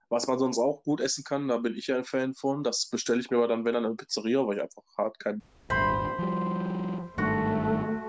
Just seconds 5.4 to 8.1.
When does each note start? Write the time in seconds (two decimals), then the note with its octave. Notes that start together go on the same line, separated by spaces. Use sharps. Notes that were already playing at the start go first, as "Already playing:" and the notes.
5.70 D#1 G#1 G2 C5 B5
6.19 F3 G3
7.18 G#1 G2 D#3 A3 F#4